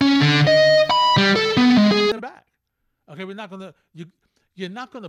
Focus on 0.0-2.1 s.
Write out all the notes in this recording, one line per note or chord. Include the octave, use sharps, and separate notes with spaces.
C#4
D3
D#5
B5
G3
A4
B3
G#3
G#4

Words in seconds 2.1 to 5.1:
him back. Okay, we're not gonna you you're not gonna